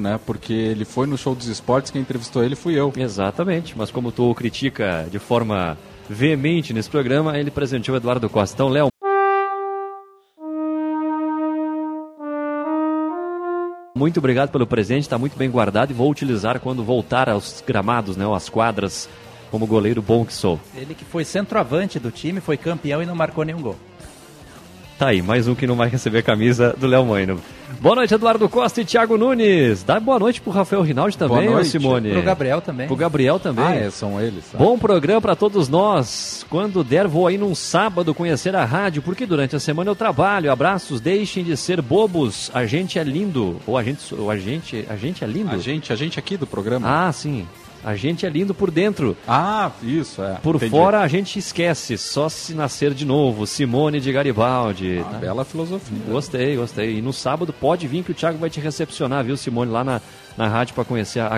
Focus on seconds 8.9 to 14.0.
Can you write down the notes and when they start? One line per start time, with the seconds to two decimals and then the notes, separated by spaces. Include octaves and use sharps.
9.04 G4
9.50 G4
10.40 D#4
12.20 D4
12.64 D#4
13.10 F4
13.40 F4